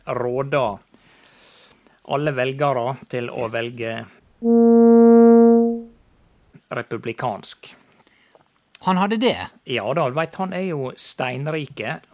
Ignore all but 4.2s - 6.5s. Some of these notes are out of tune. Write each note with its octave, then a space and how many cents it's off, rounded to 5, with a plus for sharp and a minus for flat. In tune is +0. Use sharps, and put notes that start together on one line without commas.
A#3 -10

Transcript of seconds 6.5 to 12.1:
republikansk. Han hadde det? Ja da, veit, han er jo steinrike,